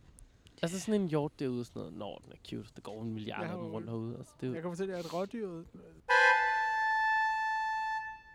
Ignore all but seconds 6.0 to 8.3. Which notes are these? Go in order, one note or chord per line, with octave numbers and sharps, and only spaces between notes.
B4 C5 G#5 A5 B5 C6
A5